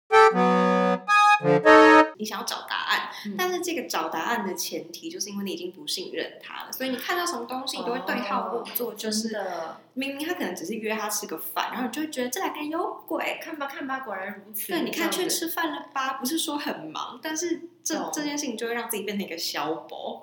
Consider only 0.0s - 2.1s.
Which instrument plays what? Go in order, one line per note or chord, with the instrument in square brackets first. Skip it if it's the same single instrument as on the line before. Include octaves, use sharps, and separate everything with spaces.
[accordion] G4 A4 G5
F#3 B3
G#5 D#6
D3 F3
D#4 A4 C#5 D#5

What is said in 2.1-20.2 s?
你想要找答案，嗯但是这个找答案的前提，就是因为你已经不信任他了，所以你看到什么东西，你都会对号入座，就是的，明明他可能只是约他吃个饭，然后你就会觉得这两个人有鬼。看吧看吧，果然如此。对，你看去吃饭了吧？不是说很忙，但是这懂这件事情就会让自己变成一个小宝。